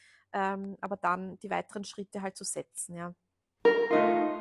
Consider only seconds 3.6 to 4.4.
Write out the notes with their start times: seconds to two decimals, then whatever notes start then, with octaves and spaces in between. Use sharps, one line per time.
3.65 A#4
3.91 A3 D#4 F4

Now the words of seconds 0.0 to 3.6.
Ähm, aber dann die weiteren Schritte halt zu setzen, ja.